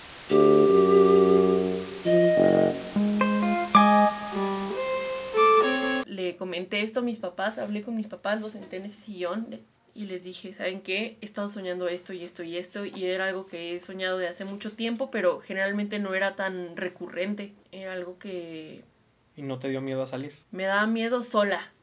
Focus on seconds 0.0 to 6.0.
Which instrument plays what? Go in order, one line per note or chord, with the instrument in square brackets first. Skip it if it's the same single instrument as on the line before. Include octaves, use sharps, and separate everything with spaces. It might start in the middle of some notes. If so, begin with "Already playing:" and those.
[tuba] D2 [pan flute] G4
[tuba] F#2
[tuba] F3 [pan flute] D#5
[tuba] F#1
[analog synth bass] G#3
[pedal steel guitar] C5
F4
[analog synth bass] G#3 [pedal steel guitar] D#5 G#5 D6
[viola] G3
C5
A4 D6
C4 C#5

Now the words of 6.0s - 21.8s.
Le comenté esto a mis papás, hablé con mis papás, los senté en ese sillón y les dije, ¿saben qué? He estado soñando esto y esto y esto y era algo que he soñado de hace mucho tiempo, pero generalmente no era tan recurrente. Era algo que... ¿Y no te dio miedo a salir? Me daba miedo sola,